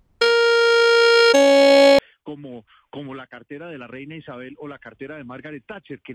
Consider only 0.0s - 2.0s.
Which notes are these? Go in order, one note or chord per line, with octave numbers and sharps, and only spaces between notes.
A#4
C#4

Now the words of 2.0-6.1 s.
como, como la cartera de la reina Isabel o la cartera de Margaret Thatcher, que